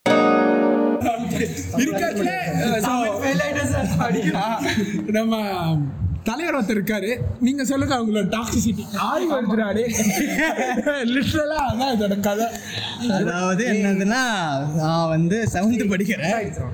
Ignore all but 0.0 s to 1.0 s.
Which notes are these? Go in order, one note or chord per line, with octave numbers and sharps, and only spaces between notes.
F#3 G#3 A#3 D4 D#4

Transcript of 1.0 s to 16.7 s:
இருக்கிறதுல நம்ம தலைவர் ஒருத்தர் இருக்காரு. நீங்க சொல்லுங்க அவங்களோட டாக்ஸிசிட்டி ஆய்வு எடுத்துறாரு லிட்டரலா அதான் இதோட கதை. அதாவது என்னதுன்னா நான் வந்து செவன்த்து படிக்கிறேன்.